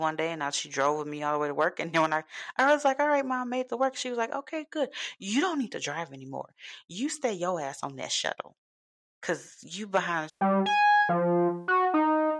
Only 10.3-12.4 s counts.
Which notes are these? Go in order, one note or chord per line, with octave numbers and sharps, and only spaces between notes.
G3
G#5
F3
F#4
D#4